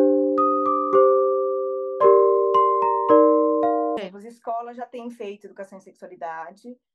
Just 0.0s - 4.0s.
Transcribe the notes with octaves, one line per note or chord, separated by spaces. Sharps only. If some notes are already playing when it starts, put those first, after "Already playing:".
Already playing: D4 G4 C5
D#6
D6
G4 C5 D6
G4 A#4 D5 C6
C6
A#5
D#4 A#4 D5 C6
F5